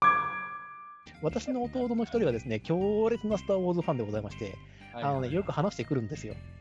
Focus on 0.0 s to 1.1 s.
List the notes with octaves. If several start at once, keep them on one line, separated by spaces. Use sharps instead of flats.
D6 G#6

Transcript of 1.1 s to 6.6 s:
私の弟の一人はですね、強烈なスター・ウォーズファンでございまして、あのね、よく話してくるんですよ。